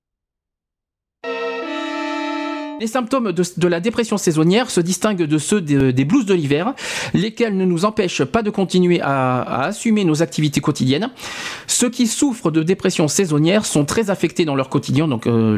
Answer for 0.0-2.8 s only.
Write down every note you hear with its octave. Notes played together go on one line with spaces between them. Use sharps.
C4 A#4 E5
D4 E4 D#5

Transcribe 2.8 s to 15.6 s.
les symptômes de, la dépression saisonnière se distinguent de ceux des blues de l'hiver, lesquels ne nous empêchent pas de continuer à, assumer nos activités quotidiennes. Ceux qui souffrent de dépression saisonnière sont très affectés dans leur quotidien, donc euh,